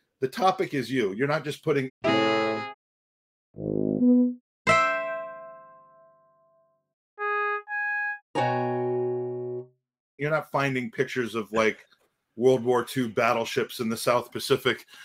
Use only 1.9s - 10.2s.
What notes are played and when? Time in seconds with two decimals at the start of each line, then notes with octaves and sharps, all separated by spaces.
2.04 A2 C3 E4 G#4
3.56 G#1
4.00 B3
4.67 C5 E5 G5
7.20 G#4
7.69 G#5
8.35 B2 F#4 C#5 G5 G#5 A#5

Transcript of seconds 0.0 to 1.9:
The topic is you. You're not just putting.